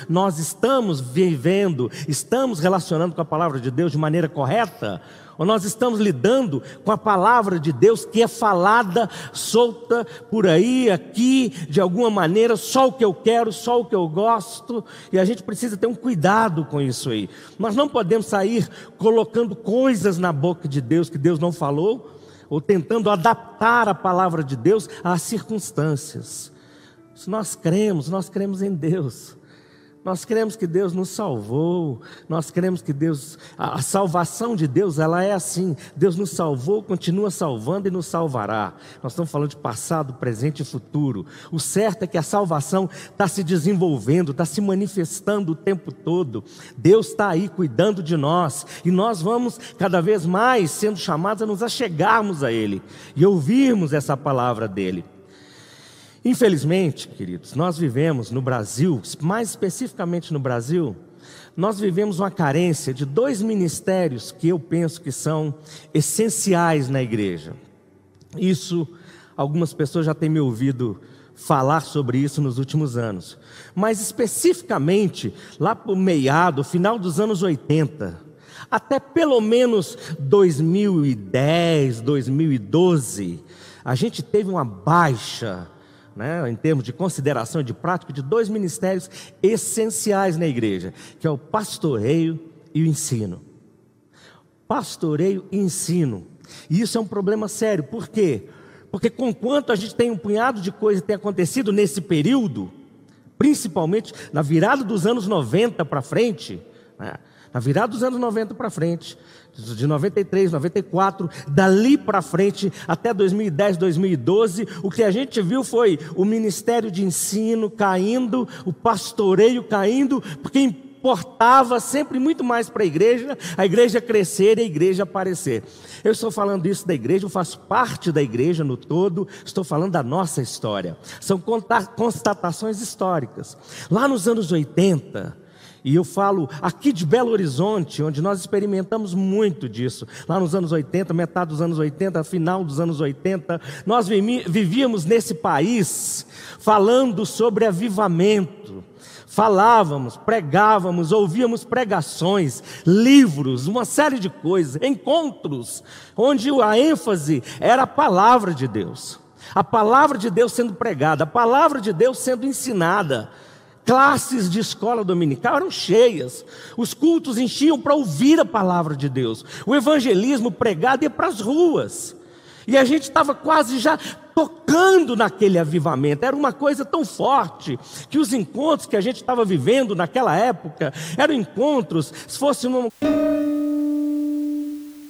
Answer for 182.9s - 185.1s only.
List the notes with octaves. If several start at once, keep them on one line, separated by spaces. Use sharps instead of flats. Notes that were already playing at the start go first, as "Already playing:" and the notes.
D4 D#5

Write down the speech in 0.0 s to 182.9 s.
Nós estamos vivendo, estamos relacionando com a palavra de Deus de maneira correta? Ou nós estamos lidando com a palavra de Deus que é falada, solta por aí, aqui, de alguma maneira, só o que eu quero, só o que eu gosto, e a gente precisa ter um cuidado com isso aí. Nós não podemos sair colocando coisas na boca de Deus que Deus não falou, ou tentando adaptar a palavra de Deus às circunstâncias. Se nós cremos, nós cremos em Deus. Nós cremos que Deus nos salvou, nós cremos que Deus, a, a, salvação de Deus, ela é assim: Deus nos salvou, continua salvando e nos salvará. Nós estamos falando de passado, presente e futuro. O certo é que a salvação está se desenvolvendo, está se manifestando o tempo todo. Deus está aí cuidando de nós e nós vamos cada vez mais sendo chamados a nos achegarmos a Ele e ouvirmos essa palavra dele. Infelizmente, queridos, nós vivemos no Brasil, mais especificamente no Brasil, nós vivemos uma carência de dois ministérios que eu penso que são essenciais na igreja. Isso, algumas pessoas já têm me ouvido falar sobre isso nos últimos anos. Mas especificamente, lá para o meado, final dos anos 80, até pelo menos 2010, 2012, a gente teve uma baixa né, em termos de consideração e de prática, de dois ministérios essenciais na igreja, que é o pastoreio e o ensino. Pastoreio e ensino. E isso é um problema sério, por quê? Porque conquanto a gente tem um punhado de coisas que tem acontecido nesse período, principalmente na virada dos anos 90 para frente, né, na virada dos anos 90 para frente, de 93, 94, dali para frente até 2010, 2012, o que a gente viu foi o ministério de ensino caindo, o pastoreio caindo, porque importava sempre muito mais para a igreja, a igreja crescer e a igreja aparecer. Eu estou falando isso da igreja, eu faço parte da igreja no todo, estou falando da nossa história. São constatações históricas. Lá nos anos 80, e eu falo aqui de Belo Horizonte, onde nós experimentamos muito disso. Lá nos anos 80, metade dos anos 80, final dos anos 80, nós vivíamos nesse país falando sobre avivamento. Falávamos, pregávamos, ouvíamos pregações, livros, uma série de coisas, encontros, onde a ênfase era a palavra de Deus. A palavra de Deus sendo pregada, a palavra de Deus sendo ensinada classes de escola dominical eram cheias, os cultos enchiam para ouvir a palavra de Deus, o evangelismo pregado ia para as ruas, e a gente estava quase já tocando naquele avivamento. Era uma coisa tão forte que os encontros que a gente estava vivendo naquela época eram encontros, se fosse numa